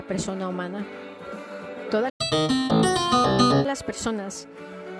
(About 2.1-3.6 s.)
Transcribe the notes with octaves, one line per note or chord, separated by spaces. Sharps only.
E5
D#3
C4
A1
F#4
F4
B3
C2
B3
C#2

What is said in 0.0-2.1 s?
persona humana. Todas